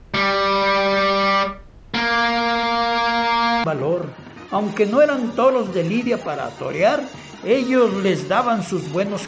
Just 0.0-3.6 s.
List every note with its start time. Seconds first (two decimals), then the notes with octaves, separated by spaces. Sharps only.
0.14 G3
1.94 A#3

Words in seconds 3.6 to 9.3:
valor. Aunque no eran toros de lidia para torear, ellos les daban sus buenos